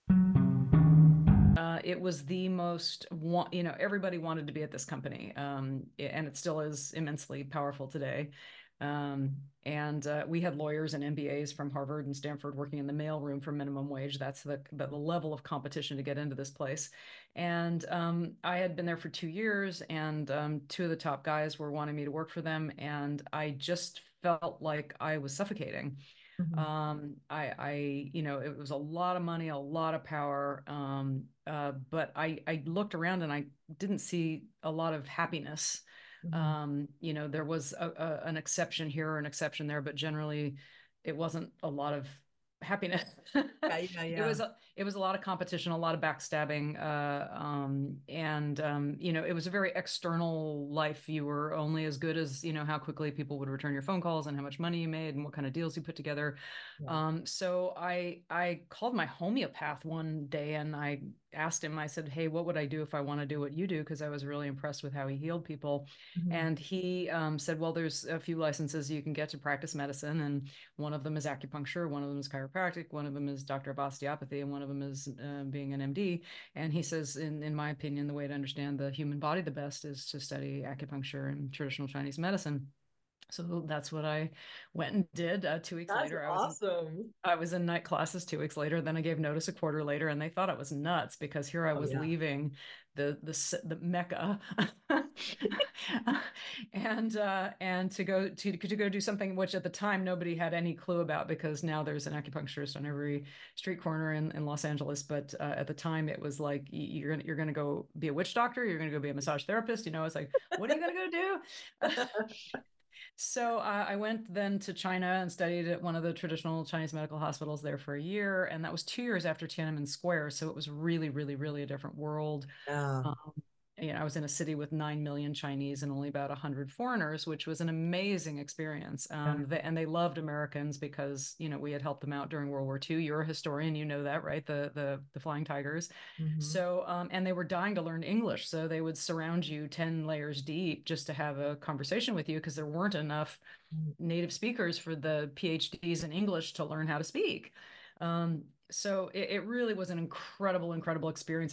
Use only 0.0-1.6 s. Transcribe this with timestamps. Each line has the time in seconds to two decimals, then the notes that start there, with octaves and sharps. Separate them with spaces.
0.10 F#3
0.35 C3
0.72 D2 D#3 C#4 D4
1.27 G1 C2 F2